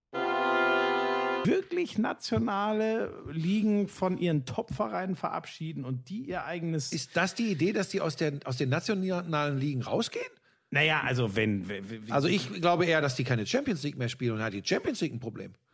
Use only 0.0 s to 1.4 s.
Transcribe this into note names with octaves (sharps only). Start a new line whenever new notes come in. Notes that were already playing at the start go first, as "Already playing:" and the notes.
C3 B3 F4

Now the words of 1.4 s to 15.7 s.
wirklich nationale Ligen von ihren Top-Vereinen verabschieden und die ihr eigenes. Ist das die Idee, dass die aus, der, aus den nationalen Ligen rausgehen? naja, also wenn. Also ich glaube eher, dass die keine Champions League mehr spielen und hat die Champions League ein Problem.